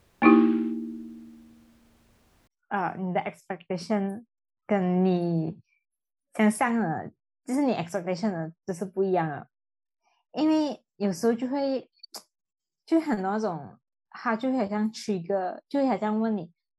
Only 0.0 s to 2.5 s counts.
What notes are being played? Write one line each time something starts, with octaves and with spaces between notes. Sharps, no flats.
A#3 D#4 E4 G4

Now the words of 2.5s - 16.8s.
啊、你的 expectation 跟你想象的，就是你 expectation 的，就是不一样的。因为有时候就会就很多那种，他就会好像取一个就会好像问你